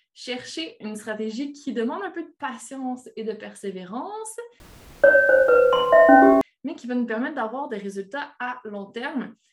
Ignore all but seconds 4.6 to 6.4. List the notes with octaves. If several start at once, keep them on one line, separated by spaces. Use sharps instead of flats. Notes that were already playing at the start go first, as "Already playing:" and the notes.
C#5
C5
B4
C6
E5
C#4
G4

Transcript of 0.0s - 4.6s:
chercher une stratégie qui demande un peu de patience et de persévérance,